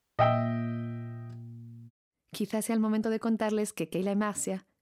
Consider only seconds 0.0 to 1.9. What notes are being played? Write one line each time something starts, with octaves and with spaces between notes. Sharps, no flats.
A#2 D#5 E5 G5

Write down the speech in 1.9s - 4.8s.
Quizás sea el momento de contarles que Keila y Marcia,